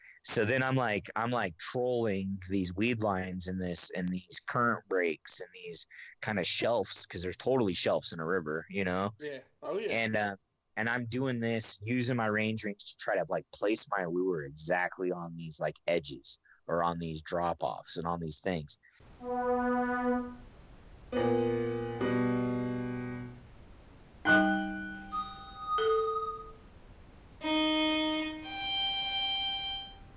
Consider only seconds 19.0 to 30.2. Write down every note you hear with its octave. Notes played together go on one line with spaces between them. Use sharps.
B3
A#2 B3
B2 G3
G3 D#4 G5 F#6
D#6
A4
D#4
G5